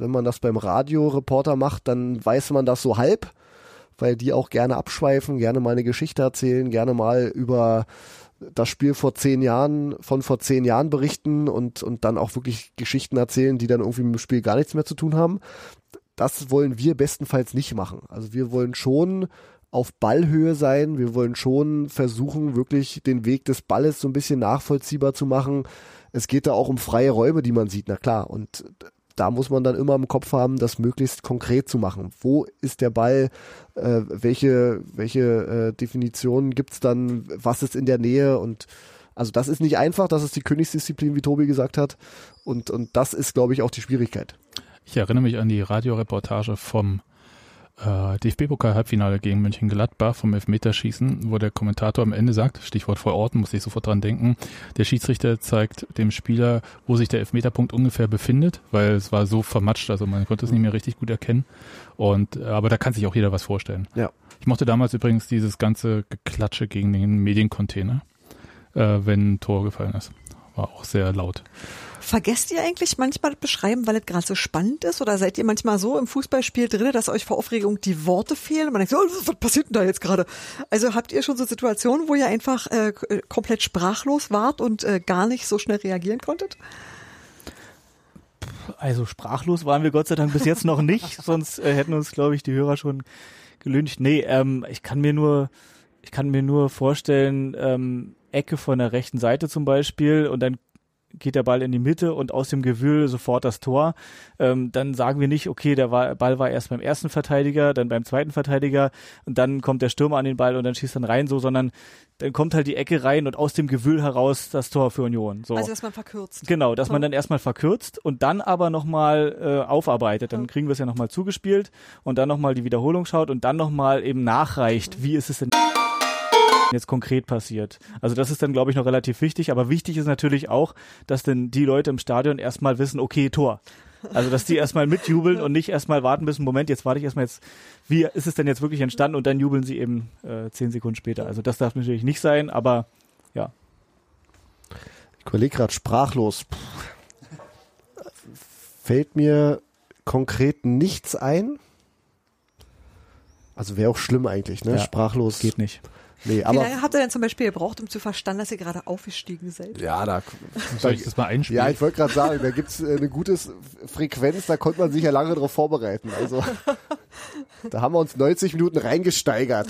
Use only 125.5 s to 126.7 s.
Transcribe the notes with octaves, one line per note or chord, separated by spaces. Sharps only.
D#4 F5
D6
D#5 F5 D#6
A4 A#4
F#5 C6